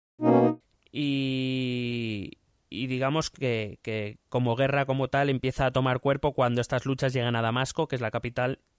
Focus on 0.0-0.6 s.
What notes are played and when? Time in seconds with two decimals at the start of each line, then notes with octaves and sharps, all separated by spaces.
0.21 B2 A#3 C#4 D#4
0.31 C#4
0.42 D#4